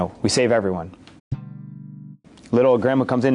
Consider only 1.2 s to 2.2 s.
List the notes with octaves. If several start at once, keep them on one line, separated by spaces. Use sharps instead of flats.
B2 D3 G3 A3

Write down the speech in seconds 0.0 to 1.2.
know, we save everyone.